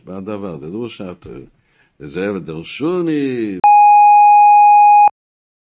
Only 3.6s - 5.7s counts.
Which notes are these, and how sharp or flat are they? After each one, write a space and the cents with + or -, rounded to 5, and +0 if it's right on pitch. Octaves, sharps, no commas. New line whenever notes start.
G#5 -5